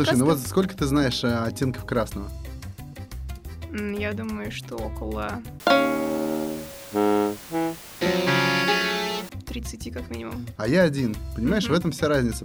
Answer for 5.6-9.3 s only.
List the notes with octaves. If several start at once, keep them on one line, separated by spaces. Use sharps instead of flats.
D#2 C#4 F5
G#2
E3
F2 F3 F#3
C#3 C#4 D4 F4
A3 G#4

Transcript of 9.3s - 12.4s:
30 как минимум. А я один. Понимаешь, Мгм. в этом вся разница.